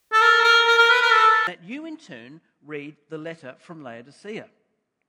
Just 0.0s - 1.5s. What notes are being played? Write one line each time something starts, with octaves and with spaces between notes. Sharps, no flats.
A4
A#4
A4
A#4
A#4
A#4
B4
A#4
A4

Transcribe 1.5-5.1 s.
that you in turn read the letter from Laodicea.